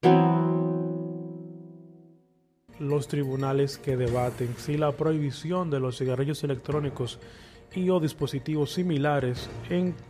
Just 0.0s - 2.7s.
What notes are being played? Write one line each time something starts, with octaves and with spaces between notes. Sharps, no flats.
E3 F#3 B3 C4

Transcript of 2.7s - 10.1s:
los tribunales que debaten si la prohibición de los cigarrillos electrónicos y o dispositivos similares